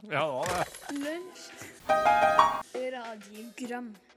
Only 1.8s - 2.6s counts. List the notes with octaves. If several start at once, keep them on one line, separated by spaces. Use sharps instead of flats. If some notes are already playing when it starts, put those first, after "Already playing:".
D#5 G5
F5 G#5
D#5 G5
A#5 C#6